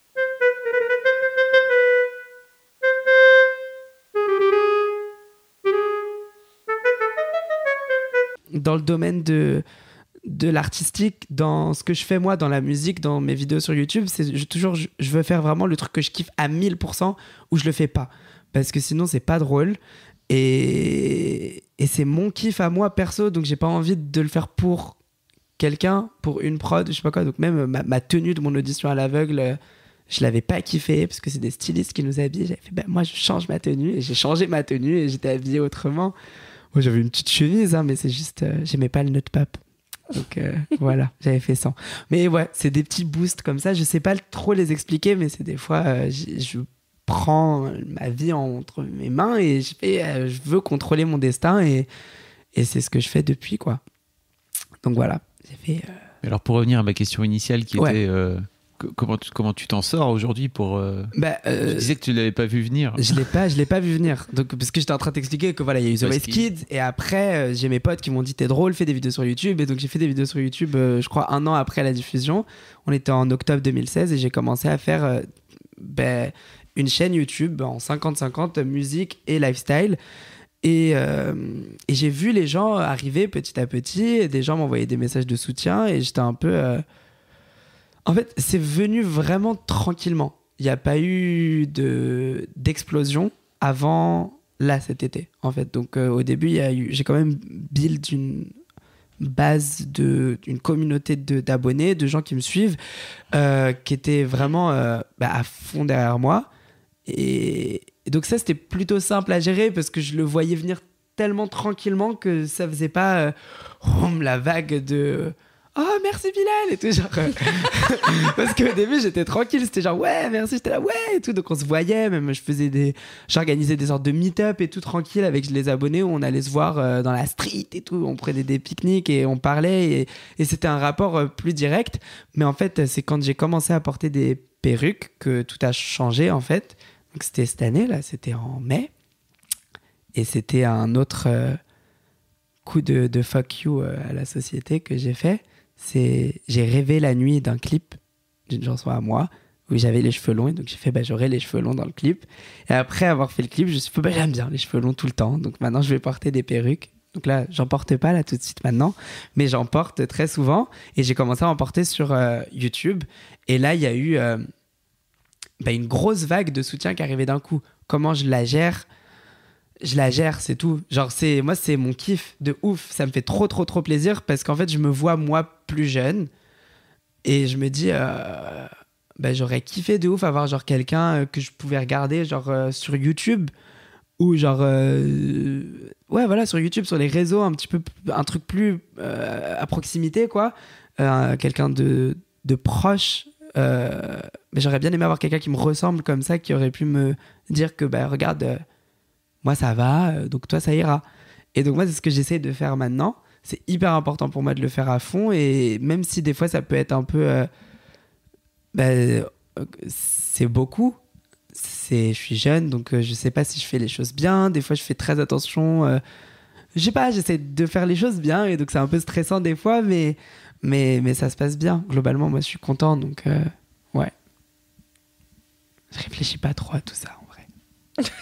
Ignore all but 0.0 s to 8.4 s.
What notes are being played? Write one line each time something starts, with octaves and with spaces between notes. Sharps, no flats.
C5
B4
A#4
B4
A#4
B4
C5
C5
C5
C5
B4
C5
C5
G#4
G4
G4
G#4
G4
G#4
A4
B4
A4
D#5
E5
D#5
C#5
C5
B4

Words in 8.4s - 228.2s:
dans le domaine de de l'artistique dans ce que je fais moi dans la musique dans mes vidéos sur YouTube c'est toujours je, veux faire vraiment le truc que je kiffe à 1000% ou je le fais pas. Parce que sinon c'est pas drôle et, et c'est mon kiff à moi perso donc j'ai pas envie de le faire pour quelqu'un pour une prod je sais pas quoi. Donc même ma, tenue de mon audition à l'aveugle je l'avais pas kiffé parce que c'est des stylistes qui nous habillent. J'avais fait bah, moi je change ma tenue et j'ai changé ma tenue et j'étais habillé autrement. Moi j'avais une petite chemise hein, mais c'est juste euh, j'aimais pas le nœud pape donc euh, voilà, j'avais fait 100. Mais ouais, c'est des petits boosts comme ça. Je sais pas trop les expliquer, mais c'est des fois, euh, je prends ma vie entre mes mains et je fais, euh, je veux contrôler mon destin et, et c'est ce que je fais depuis, quoi. Donc voilà, j'ai fait. Alors pour revenir à ma question initiale qui Ouais. était comment tu comment tu t'en sors aujourd'hui pour euh, bah, euh, Tu disais que tu l'avais pas vu venir. Je l'ai pas, je l'ai pas vu venir. Donc parce que j'étais en train de t'expliquer que voilà, il y a eu The Voice Kids. Et après euh, j'ai mes potes qui m'ont dit t'es drôle, fais des vidéos sur YouTube et donc j'ai fait des vidéos sur YouTube. euh, je crois un an après la diffusion. On était en octobre 2016 et j'ai commencé à faire euh, ben, une chaîne YouTube en 50-50 musique et lifestyle. Et, euh, et j'ai vu les gens arriver petit à petit, et des gens m'envoyaient des messages de soutien et j'étais un peu. euh, En fait, c'est venu vraiment tranquillement. Il n'y a pas eu de d'explosion avant là cet été, en fait. Donc euh, au début, j'ai quand même build une base de une communauté d'abonnés, de gens qui me suivent, euh, qui étaient vraiment euh, bah, à fond derrière moi. Et, donc ça, c'était plutôt simple à gérer parce que je le voyais venir tellement tranquillement que ça faisait pas la vague de oh merci Bilal et tout genre euh, parce qu'au début j'étais tranquille c'était genre ouais merci j'étais là ouais et tout donc on se voyait même je faisais des j'organisais des sortes de meet-up et tout tranquille avec les abonnés où on allait se voir euh, dans la street et tout on prenait des pique-niques et on parlait et, c'était un rapport euh, plus direct mais en fait c'est quand j'ai commencé à porter des perruques que tout a changé en fait donc c'était cette année là c'était en mai et c'était un autre coup de, de fuck you à la société que j'ai fait. C'est j'ai rêvé la nuit d'un clip d'une chanson à moi où j'avais les cheveux longs et donc j'ai fait bah j'aurai les cheveux longs dans le clip. Et après avoir fait le clip, je me suis dit bah j'aime bien les cheveux longs tout le temps. Donc maintenant je vais porter des perruques. Donc là, j'en porte pas là tout de suite maintenant, mais j'en porte très souvent et j'ai commencé à en porter sur euh, YouTube. Et là, il y a eu euh, bah, une grosse vague de soutien qui arrivait d'un coup. Comment je la gère? Je la gère, c'est tout. Genre, c'est moi, c'est mon kiff de ouf. Ça me fait trop, trop, trop plaisir parce qu'en fait, je me vois moi plus jeune et je me dis, euh, bah, j'aurais kiffé de ouf avoir genre quelqu'un euh, que je pouvais regarder genre euh, sur YouTube ou genre euh, ouais voilà sur YouTube sur les réseaux un petit peu un truc plus à proximité quoi quelqu'un de de proche mais j'aurais bien aimé avoir quelqu'un qui me ressemble comme ça qui aurait pu me dire que bah regarde moi ça va, euh, donc toi ça ira. Et donc moi c'est ce que j'essaie de faire maintenant. C'est hyper important pour moi de le faire à fond et même si des fois ça peut être un peu, euh, c'est beaucoup. C'est, je suis jeune donc euh, je sais pas si je fais les choses bien. Des fois je fais très attention. euh, je sais pas, j'essaie de faire les choses bien et donc c'est un peu stressant des fois, mais mais mais ça se passe bien. Globalement moi je suis content donc ouais. Je réfléchis pas trop à tout ça en vrai.